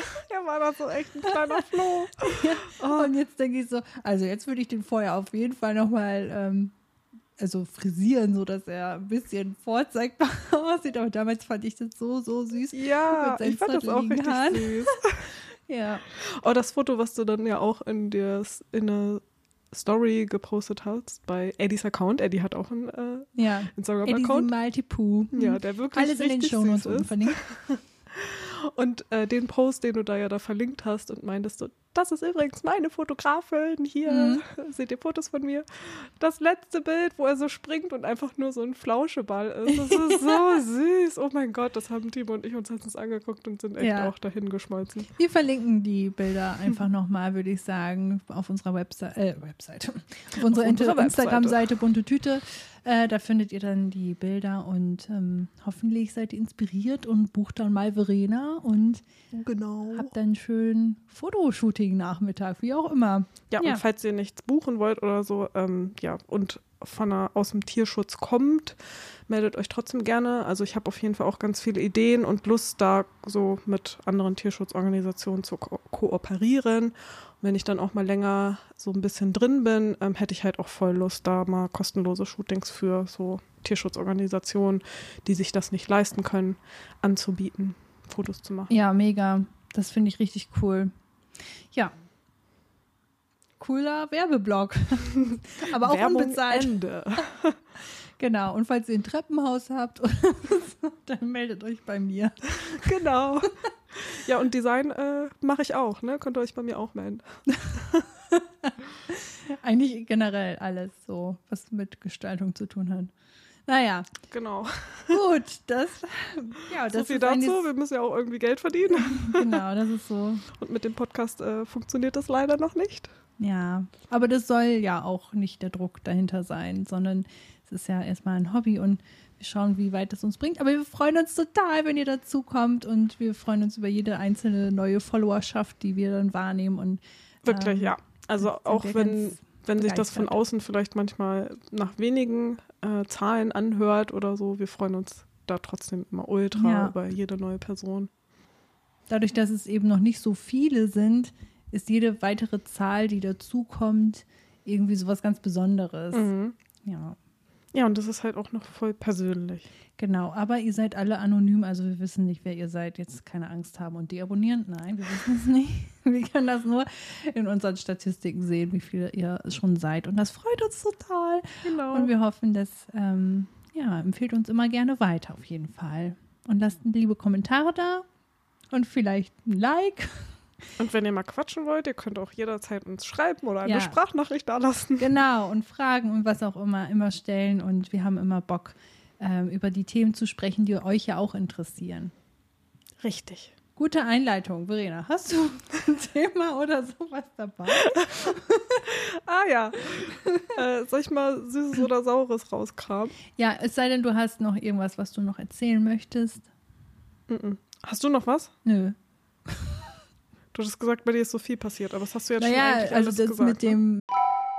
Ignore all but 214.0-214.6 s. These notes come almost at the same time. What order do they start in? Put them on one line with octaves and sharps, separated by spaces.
B5 G5 E6 F#5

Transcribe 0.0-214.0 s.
Er war da so echt ein kleiner Floh. Und jetzt denke ich so, also jetzt würde ich den vorher auf jeden Fall nochmal ähm, also frisieren, so dass er ein bisschen vorzeigbar aussieht. Aber damals fand ich das so, so süß. Ja, ich fand das auch richtig Haaren. süß. Ja. Oh, das Foto, was du dann ja auch in der in der Story gepostet hast bei Eddies Account. Eddie hat auch einen äh, Ja. Eddie Instagram-Account. Multipu. Ja, der wirklich Alles in den Shownotes unten verlinkt. Und äh, den Post, den du da ja da verlinkt hast und meintest, so, das ist übrigens meine Fotografin. Hier Mhm. seht ihr Fotos von mir. Das letzte Bild, wo er so springt und einfach nur so ein Flauscheball ist. Das ist so süß. Oh mein Gott, das haben Timo und ich uns letztens angeguckt und sind echt Ja. auch dahin geschmolzen. Wir verlinken die Bilder einfach nochmal, würde ich sagen, auf unserer Website, äh, Webseite, auf unserer unserer Inter- Instagram-Seite Bunte Tüte. Äh, da findet ihr dann die Bilder und ähm, hoffentlich seid ihr inspiriert und bucht dann mal Verena und Genau. habt dann schön Fotoshooting-Nachmittag, wie auch immer. Ja, Ja. und falls ihr nichts buchen wollt oder so, ähm, ja, und von einer, aus dem Tierschutz kommt, meldet euch trotzdem gerne. Also ich habe auf jeden Fall auch ganz viele Ideen und Lust, da so mit anderen Tierschutzorganisationen zu ko kooperieren. Wenn ich dann auch mal länger so ein bisschen drin bin, ähm, hätte ich halt auch voll Lust, da mal kostenlose Shootings für so Tierschutzorganisationen, die sich das nicht leisten können, anzubieten, Fotos zu machen. Ja, mega. Das finde ich richtig cool. Ja. Cooler Werbeblock. Aber auch Werbung unbezahlt. Ende. Genau. Und falls ihr ein Treppenhaus habt, so, dann meldet euch bei mir. Genau. Ja, und Design äh, mache ich auch, ne? Könnt ihr euch bei mir auch melden. Eigentlich generell alles so, was mit Gestaltung zu tun hat. Naja, Genau. gut, das, ja, das so viel dazu. Wir müssen ja auch irgendwie Geld verdienen. genau, das ist so, Und mit dem Podcast äh, funktioniert das leider noch nicht. ja. Aber das soll ja auch nicht der Druck dahinter sein, sondern es ist ja erstmal ein Hobby und schauen, wie weit es uns bringt. Aber wir freuen uns total, wenn ihr dazu kommt und wir freuen uns über jede einzelne neue Followerschaft, die wir dann wahrnehmen und Wirklich, ähm, ja. Also auch wenn, wenn sich das von außen vielleicht manchmal nach wenigen äh, Zahlen anhört oder so, wir freuen uns da trotzdem immer ultra Ja. über jede neue Person. dadurch, dass es eben noch nicht so viele sind, ist jede weitere Zahl, die dazukommt, irgendwie sowas ganz Besonderes. Mhm. Ja, Ja, und das ist halt auch noch voll persönlich. genau. Aber ihr seid alle anonym, also wir wissen nicht, wer ihr seid. Jetzt keine Angst haben und deabonnieren. Nein, wir wissen es nicht. Wir können das nur in unseren Statistiken sehen, wie viele ihr schon seid. Und das freut uns total. Genau. Und wir hoffen, dass, ähm, ja, empfehlt uns immer gerne weiter auf jeden Fall. Und lasst liebe Kommentare da und vielleicht ein Like. Und wenn ihr mal quatschen wollt, ihr könnt auch jederzeit uns schreiben oder eine Ja. Sprachnachricht da lassen. Genau, und Fragen und was auch immer, immer stellen. Und wir haben immer Bock, ähm, über die Themen zu sprechen, die euch ja auch interessieren. Richtig. Gute Einleitung, Verena. Hast du ein Thema oder sowas dabei? Ah ja. äh, soll ich mal Süßes oder Saures rauskramen? Ja, es sei denn, du hast noch irgendwas, was du noch erzählen möchtest. Mhm. Hast du noch was? Nö. Du hast gesagt, bei dir ist so viel passiert, aber das hast du jetzt schon Naja, eigentlich also alles das gesagt. mit dem,